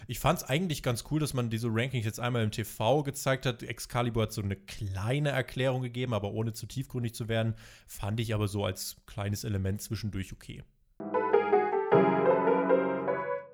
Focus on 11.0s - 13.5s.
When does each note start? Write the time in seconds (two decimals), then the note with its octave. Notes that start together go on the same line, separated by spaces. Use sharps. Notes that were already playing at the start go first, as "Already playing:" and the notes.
Already playing: G#2 E3 G3
11.14 A4 B4
11.33 G#4 A#4
11.52 F#4 G#4
11.72 G4 A4
11.92 F#2 C#3 E3 G3 G#4 A#4
12.26 C5
12.30 A4 B4
12.47 A#4
12.58 B4
12.69 A#4 C5
13.08 B4 C#5